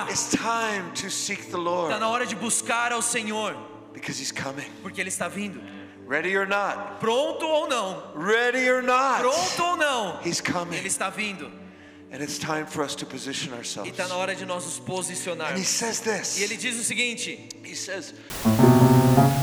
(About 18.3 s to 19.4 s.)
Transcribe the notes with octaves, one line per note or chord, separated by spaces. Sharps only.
A2
C3
B2
C3
C#3